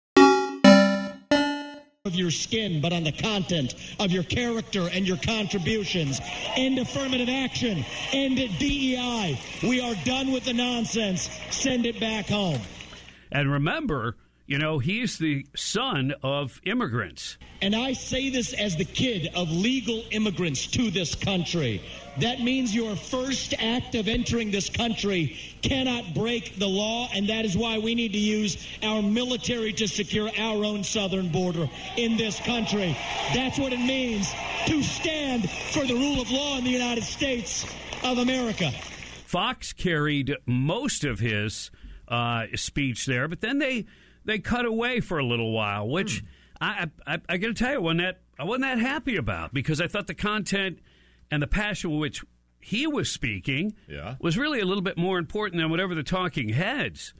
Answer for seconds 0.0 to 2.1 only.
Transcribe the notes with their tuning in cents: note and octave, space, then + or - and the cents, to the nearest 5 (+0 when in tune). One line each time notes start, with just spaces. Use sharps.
C#4 +0 F#4 +40
G3 +20 C4 +20 D5 +0
D4 -35 D5 +10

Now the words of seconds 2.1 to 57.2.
of your skin, but on the content of your character and your contributions. End affirmative action. End DEI. We are done with the nonsense. Send it back home. And remember, you know, he's the son of immigrants. And I say this as the kid of legal immigrants to this country. That means your first act of entering this country cannot break the law, and that is why we need to use our military to secure our own southern border in this country. That's what it means to stand for the rule of law in the United States of America. Fox carried most of his uh, speech there, but then they they cut away for a little while, which Hmm. I, I, I got to tell you, wasn't that, I wasn't that happy about because I thought the content and the passion with which he was speaking Yeah. was really a little bit more important than whatever the talking heads